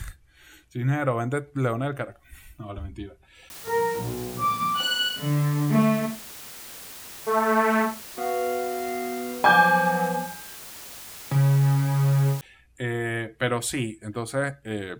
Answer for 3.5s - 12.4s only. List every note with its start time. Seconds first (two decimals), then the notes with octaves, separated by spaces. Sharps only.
3.67 A#4
4.00 B1
4.40 D6
4.78 F#6
5.20 D3
5.72 A3
7.26 A3
8.18 B3 F#4 F5
9.44 F3 F#3 G#5 D6 G6
11.31 C#3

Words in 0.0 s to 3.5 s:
Cisnero vende León del Caracol. No, la mentira.